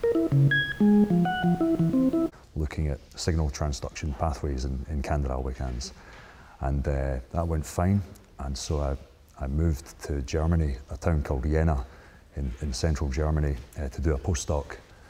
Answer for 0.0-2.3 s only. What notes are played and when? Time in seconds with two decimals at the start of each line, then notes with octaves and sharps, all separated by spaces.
0.04 A#4
0.15 E4
0.32 C#3
0.51 G#6
0.80 G#3
1.10 F3
1.25 F#5
1.44 F3
1.60 E4
1.79 E3
1.93 C4
2.13 E4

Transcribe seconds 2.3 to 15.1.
looking at signal transduction pathways in, in Candida albicans. And uh, that went fine, and so I, I moved to Germany, a town called Jena in, in central Germany, uh, to do a postdoc